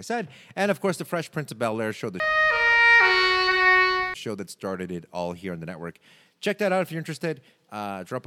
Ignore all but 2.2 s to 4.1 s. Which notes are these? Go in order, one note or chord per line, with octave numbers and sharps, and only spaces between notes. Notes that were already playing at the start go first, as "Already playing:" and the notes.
Already playing: D#5
A#4
F#4
F#4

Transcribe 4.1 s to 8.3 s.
show that started it all here on the network. Check that out if you're interested. Uh, drop